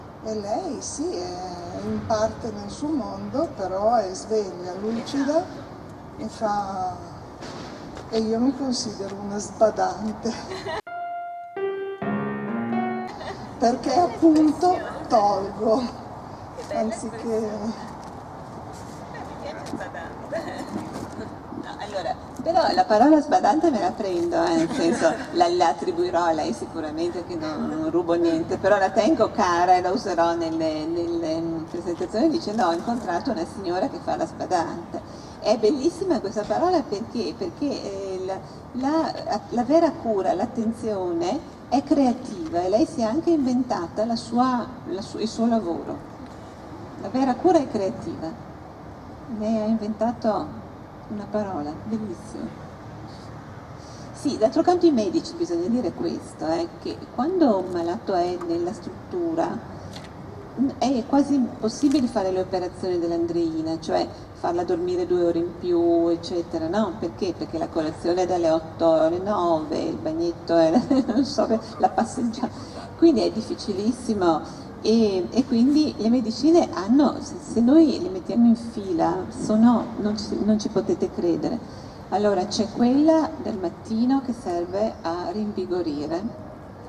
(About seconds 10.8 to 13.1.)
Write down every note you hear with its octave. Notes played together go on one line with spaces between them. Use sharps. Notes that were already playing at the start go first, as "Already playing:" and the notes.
F5
G4
C#2
A#2
F#4